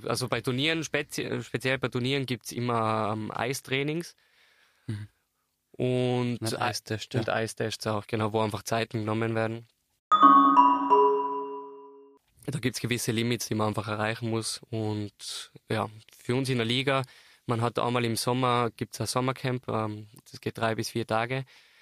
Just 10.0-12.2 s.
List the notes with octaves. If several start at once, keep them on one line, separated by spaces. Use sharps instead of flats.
D#6
C#4 C#6
C#4
B5
C#4
G#4 B5